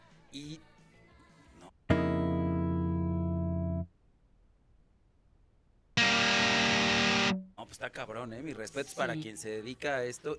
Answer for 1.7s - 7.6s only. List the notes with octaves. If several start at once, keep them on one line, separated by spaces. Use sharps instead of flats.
F2 C#3 A#3 D#4 E4
G3 A#3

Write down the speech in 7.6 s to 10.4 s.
pues está cabrón, ¿eh? Mis respetos para quien se dedica a esto